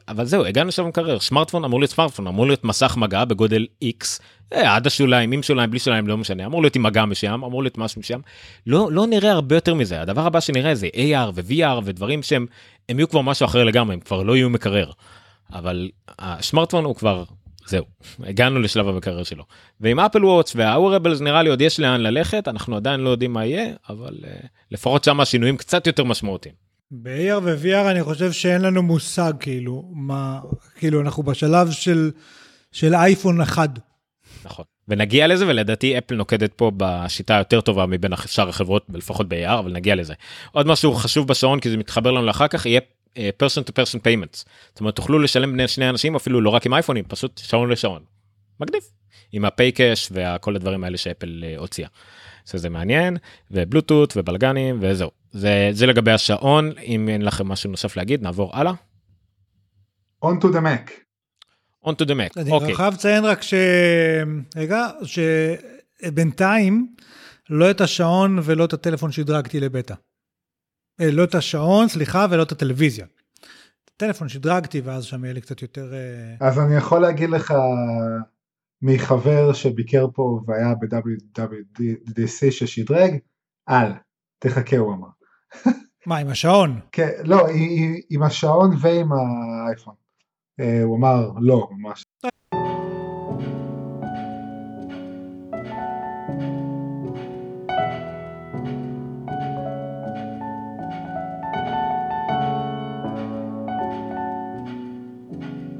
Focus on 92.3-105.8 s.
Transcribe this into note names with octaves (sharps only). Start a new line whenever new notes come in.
E2 B2 F#3 B3 A5
C#2 B2 F#3 A3 C#4
A2 A3 C#4 F#5
F#2 F#3 C#4
B2 F#3 A3 E5
A5
F#5
A5
C#2 C#3 E3 C#4
B2 F#3 B3
F#5
E2 B2 B3 E5
C#2 B2 B3
C#2 C#3 A3 F#5
C#5
E5
A2 A3 C#4 F#5
A5
F#2 E3 C#4 F#5
F#5
E5
A5
E2 B2 A3 F#5
F#5
A5
F#5
A5
C#2 C#3 A3 F#5
A2 A3 C#4
F#5
A2 F#3 C#4 A5
F#5
A5
B2 B3
F#2 C#3 E3 B3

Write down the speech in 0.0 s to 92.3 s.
אבל זהו, הגענו לשם מקרר, סמארטפון אמור להיות סמארטפון, אמור להיות מסך מגע בגודל X, אה, עד השוליים, עם שוליים, בלי שוליים, לא משנה, אמור להיות עם מגע מסוים, אמור להיות משהו מסוים. לא, לא נראה הרבה יותר מזה, הדבר הבא שנראה זה AR ו-VR ודברים שהם, הם יהיו כבר משהו אחר לגמרי, הם כבר לא יהיו מקרר. אבל הסמארטפון הוא כבר, זהו, הגענו לשלב המקרר שלו. ועם אפל וואץ' והאורבלס נראה לי עוד יש לאן ללכת, אנחנו עדיין לא יודעים מה יהיה, אבל uh, לפחות שם השינויים קצת יותר משמעותיים. ב-AR ו-VR אני חושב שאין לנו מושג כאילו מה כאילו אנחנו בשלב של של אייפון אחד. נכון ונגיע לזה ולדעתי אפל נוקדת פה בשיטה יותר טובה מבין שאר החברות לפחות ב-AR אבל נגיע לזה. עוד משהו חשוב בשעון כי זה מתחבר לנו לאחר כך יהיה person to person payments זאת אומרת תוכלו לשלם בין שני אנשים אפילו לא רק עם אייפונים פשוט שעון לשעון. מגניב עם הפיי קאש וכל הדברים האלה שאפל אה, הוציאה. שזה מעניין ובלוטות ובלגנים וזהו זה זה לגבי השעון אם אין לכם משהו נוסף להגיד נעבור הלאה. on to the mac. on to the mac. אני okay. אוקיי. חייב לציין רק ש... רגע, שבינתיים לא את השעון ולא את הטלפון שדרגתי לבטא. אה, לא את השעון, סליחה, ולא את הטלוויזיה. את הטלפון שדרגתי ואז שם יהיה לי קצת יותר... אה, אז אני יכול להגיד לך מחבר שביקר פה והיה ב-WWDC ששדרג, אל, תחכה הוא אמר. מה, עם השעון? כן, לא, עם השעון ועם האייפון. אה, הוא אמר לא, ממש. לא,